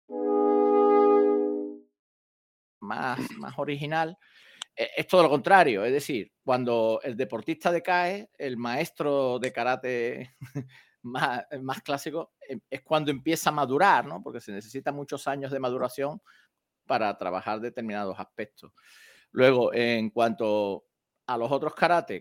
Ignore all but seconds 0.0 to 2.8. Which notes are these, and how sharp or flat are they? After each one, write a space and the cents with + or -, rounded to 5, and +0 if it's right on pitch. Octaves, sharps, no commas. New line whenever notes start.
B3 +0 D4 +45 G#4 -20